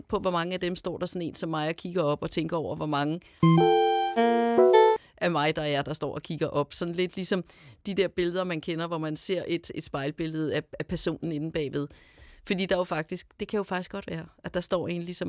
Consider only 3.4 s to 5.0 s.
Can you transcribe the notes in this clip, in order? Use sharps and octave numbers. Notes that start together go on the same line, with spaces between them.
E3 C6
F4 A4 G5
A#3
F#4 B4 E5
A4